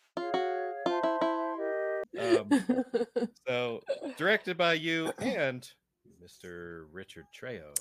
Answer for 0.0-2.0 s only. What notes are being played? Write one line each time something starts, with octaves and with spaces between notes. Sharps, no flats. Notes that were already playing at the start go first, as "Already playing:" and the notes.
F4 G#4 C#5 F5
F#4
F4 C5 E5 A5 C6
E4
E4
G4 A#4 D#5